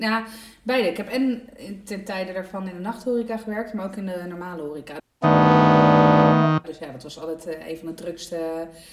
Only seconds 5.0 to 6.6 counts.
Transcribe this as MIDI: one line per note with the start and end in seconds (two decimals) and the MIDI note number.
5.24 6.31 38
5.24 6.31 43
5.24 6.58 51
5.24 6.43 57
5.24 6.60 59
5.24 6.31 62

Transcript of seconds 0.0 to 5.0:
Ja, beide. Ik heb en ten tijde daarvan in de nachthoreca gewerkt, maar ook in de normale horeca.